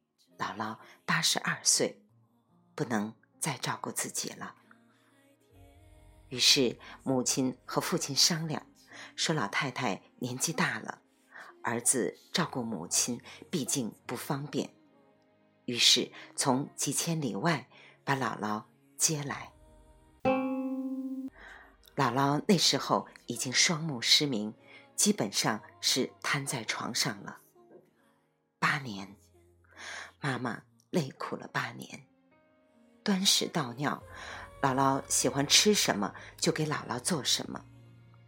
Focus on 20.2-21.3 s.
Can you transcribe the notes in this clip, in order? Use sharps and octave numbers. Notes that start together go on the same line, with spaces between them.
C4 C#4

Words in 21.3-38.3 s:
姥姥那时候已经双目失明，基本上是瘫在床上了。八年，妈妈累苦了八年，端屎倒尿，姥姥喜欢吃什么就给姥姥做什么。